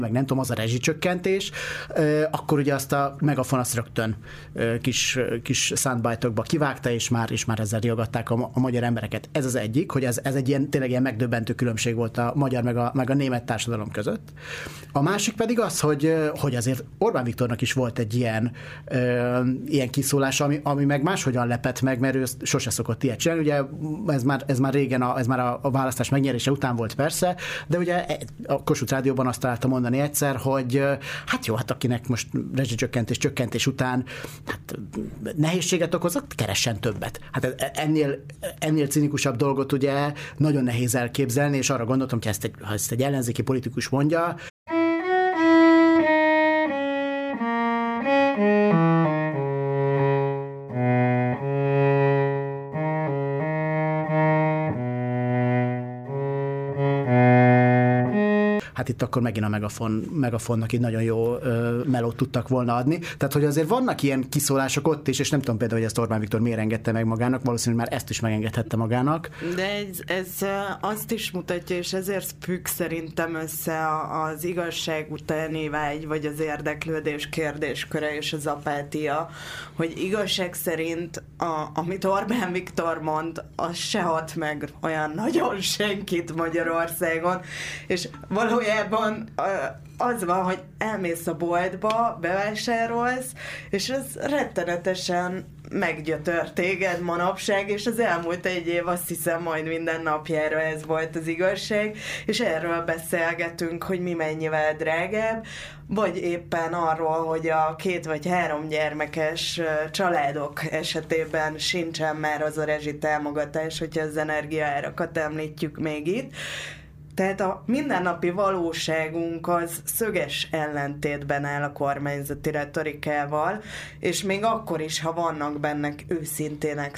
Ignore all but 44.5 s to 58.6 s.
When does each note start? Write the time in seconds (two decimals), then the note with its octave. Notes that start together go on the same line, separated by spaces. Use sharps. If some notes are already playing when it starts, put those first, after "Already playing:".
44.69 E4
45.03 F#4
45.36 E4
46.02 D#4
46.69 C#4
47.37 A#3
48.03 C#4
48.38 G#3
48.71 E3
49.04 D#3
49.38 C#3
50.72 B2
51.39 C#3
52.73 D#3
53.07 C#3
53.40 D#3
54.07 D#3
54.75 B2
56.08 C#3
56.75 C#3
57.08 B2
58.09 G#3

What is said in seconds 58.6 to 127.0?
hát itt akkor megint a megafon, megafonnak így nagyon jó ö, melót tudtak volna adni. Tehát, hogy azért vannak ilyen kiszólások ott is, és nem tudom például, hogy ezt Orbán Viktor miért engedte meg magának, valószínűleg már ezt is megengedhette magának. De ez, ez azt is mutatja, és ezért függ szerintem össze az igazság utáni vágy, vagy az érdeklődés kérdésköre és az apátia, hogy igazság szerint, a, amit Orbán Viktor mond, az se hat meg olyan nagyon senkit Magyarországon, és valójában az van, hogy elmész a boltba, bevásárolsz, és ez rettenetesen meggyötör téged manapság, és az elmúlt egy év azt hiszem majd minden napjára ez volt az igazság, és erről beszélgetünk, hogy mi mennyivel drágább, vagy éppen arról, hogy a két vagy három gyermekes családok esetében sincsen már az a rezsitámogatás, hogyha az energiaárakat említjük még itt, tehát a mindennapi valóságunk az szöges ellentétben áll a kormányzati retorikával, és még akkor is, ha vannak benne őszintének